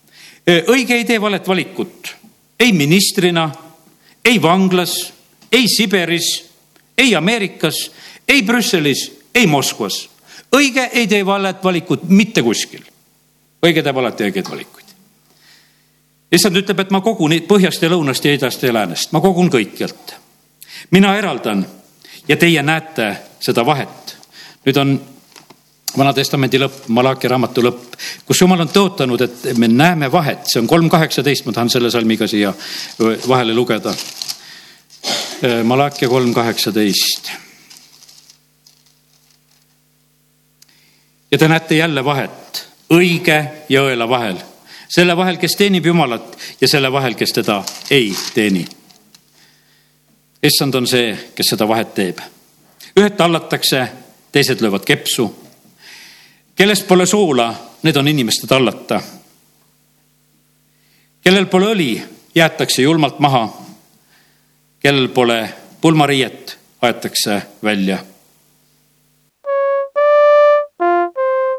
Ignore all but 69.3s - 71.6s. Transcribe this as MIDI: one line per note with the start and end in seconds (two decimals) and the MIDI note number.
69.47 69.84 73
69.97 70.61 74
70.80 71.05 65
71.17 71.55 72